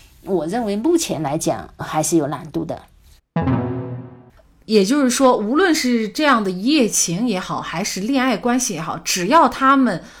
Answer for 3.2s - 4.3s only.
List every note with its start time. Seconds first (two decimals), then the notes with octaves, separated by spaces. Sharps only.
3.36 E3
3.41 F2
3.46 C3
3.52 A#2
3.57 B2